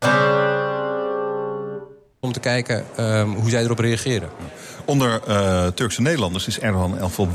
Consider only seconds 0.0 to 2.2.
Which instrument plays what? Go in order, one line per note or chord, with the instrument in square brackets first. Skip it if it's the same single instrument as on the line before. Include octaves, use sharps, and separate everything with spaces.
[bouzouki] C#3 G3 C4 D4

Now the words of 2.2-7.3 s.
om te kijken ehm, hoe zij erop reageren. Onder uh, Turkse Nederlanders is Erdogan in